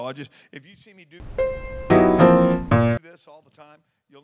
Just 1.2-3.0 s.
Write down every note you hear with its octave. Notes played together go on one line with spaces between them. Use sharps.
C5
F#3 B3 D#4 E4 G4
E3 F3 A#3 C4
A#2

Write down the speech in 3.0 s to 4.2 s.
this all the time, you'll